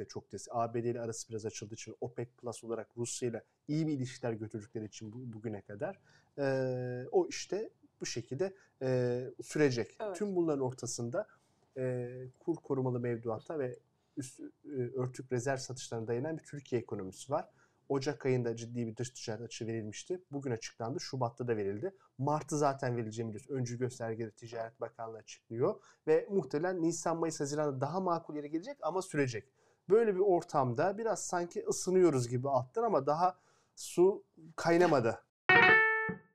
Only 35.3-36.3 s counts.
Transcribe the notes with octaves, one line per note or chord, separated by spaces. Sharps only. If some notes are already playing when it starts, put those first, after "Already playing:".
F#4
A#4
F#4
A4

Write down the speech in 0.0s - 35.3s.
de çok destek. ABD ile arası biraz açıldığı için OPEC Plus olarak Rusya ile iyi bir ilişkiler götürdükleri için bu, bugüne kadar e, o işte bu şekilde e, sürecek. Evet. Tüm bunların ortasında e, kur korumalı mevduatta ve üst, e, örtük rezerv satışlarına dayanan bir Türkiye ekonomisi var. Ocak ayında ciddi bir dış ticaret açığı verilmişti. Bugün açıklandı. Şubat'ta da verildi. Mart'ta zaten verileceğini biliyoruz. Öncü göstergeleri Ticaret Bakanlığı açıklıyor. Ve muhtemelen Nisan, Mayıs, Haziran'da daha makul yere gelecek ama sürecek. Böyle bir ortamda biraz sanki ısınıyoruz gibi alttan ama daha su kaynamadı